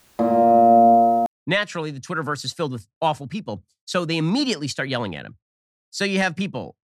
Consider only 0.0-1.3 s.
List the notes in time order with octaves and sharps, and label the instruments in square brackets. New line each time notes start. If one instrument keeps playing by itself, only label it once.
[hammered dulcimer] A#2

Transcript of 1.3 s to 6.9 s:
Naturally, the Twitterverse is filled with awful people, so they immediately start yelling at him. So you have people